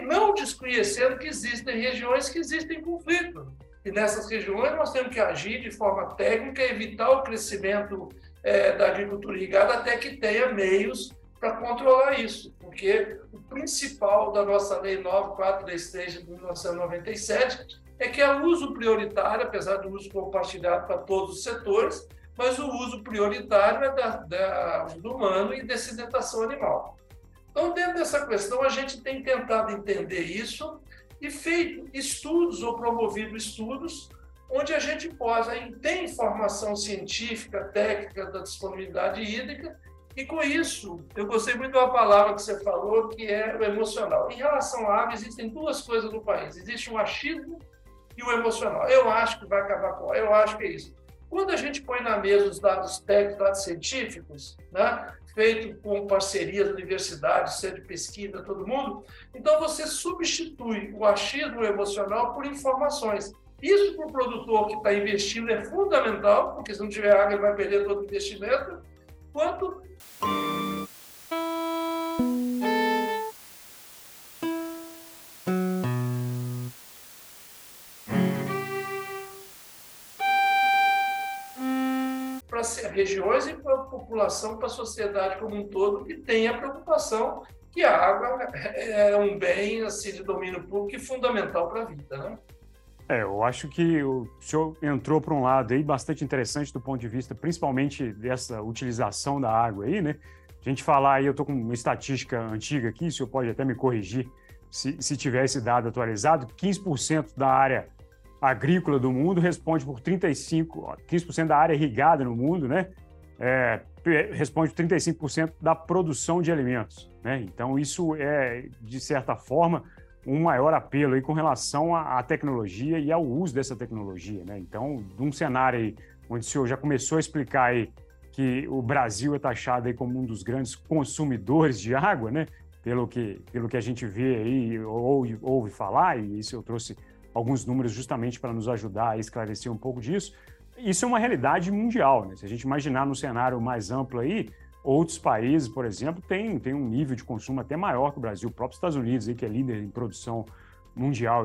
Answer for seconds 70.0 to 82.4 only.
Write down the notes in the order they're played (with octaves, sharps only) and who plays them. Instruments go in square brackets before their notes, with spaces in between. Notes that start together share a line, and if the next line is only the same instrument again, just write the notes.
[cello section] E2 G3 [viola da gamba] D4 [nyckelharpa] A#4 D6 [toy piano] C6
[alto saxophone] E4
[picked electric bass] B3
[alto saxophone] G#3 [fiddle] A4
[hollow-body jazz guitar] E4
F#3
B2
[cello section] A2 C#3 F#3
G4
[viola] G5
C4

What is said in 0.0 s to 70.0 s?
não desconhecendo que existem regiões que existem conflito. E nessas regiões nós temos que agir de forma técnica, evitar o crescimento é, da agricultura irrigada até que tenha meios para controlar isso, porque o principal da nossa Lei 9433 de 1997 é que é o uso prioritário, apesar do uso compartilhado para todos os setores, mas o uso prioritário é da, da, do humano e dessedentação animal. Então, dentro dessa questão, a gente tem tentado entender isso e feito estudos ou promovido estudos onde a gente possa ter informação científica, técnica da disponibilidade hídrica, e com isso, eu gostei muito da palavra que você falou, que é o emocional. Em relação à água, existem duas coisas no país: existe o achismo e o emocional. Eu acho que vai acabar com, eu acho que é isso. Quando a gente põe na mesa os dados técnicos, dados científicos, né, feito com parcerias, universidades, centro de pesquisa, todo mundo, então você substitui o achismo emocional por informações. Isso para o produtor que está investindo é fundamental, porque se não tiver água ele vai perder todo o investimento, quanto